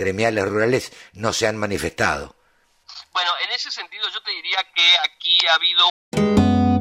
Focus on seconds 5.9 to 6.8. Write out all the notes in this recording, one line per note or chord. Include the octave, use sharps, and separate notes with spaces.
G2 G#3
F#2 G#3 B3 C#4